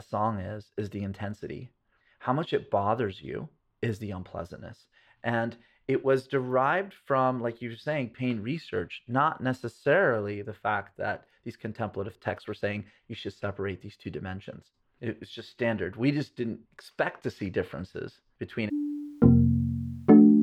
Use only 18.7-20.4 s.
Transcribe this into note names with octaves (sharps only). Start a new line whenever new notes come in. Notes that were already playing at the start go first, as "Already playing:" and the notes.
Already playing: D4
F2 C3 F3 A#3
F3 A3 D4 F#4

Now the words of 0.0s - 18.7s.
song is, is the intensity. How much it bothers you is the unpleasantness. And it was derived from, like you were saying, pain research, not necessarily the fact that these contemplative texts were saying you should separate these two dimensions. It was just standard. We just didn't expect to see differences between